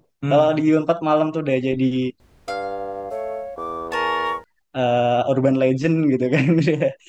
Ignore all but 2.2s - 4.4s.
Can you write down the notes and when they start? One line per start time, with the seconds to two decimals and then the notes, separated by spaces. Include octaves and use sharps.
2.48 G2 F5
3.11 A3 C#5
3.57 E2 D6
3.92 A#4 G#5 A5 C#6